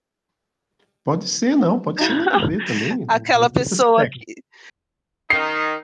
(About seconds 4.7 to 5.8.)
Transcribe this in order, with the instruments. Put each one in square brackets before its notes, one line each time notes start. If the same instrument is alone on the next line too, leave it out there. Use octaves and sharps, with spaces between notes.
[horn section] D#3 D#4 [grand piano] C7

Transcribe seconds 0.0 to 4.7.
Pode ser, não, pode ser nada a ver também. Aquela pessoa que,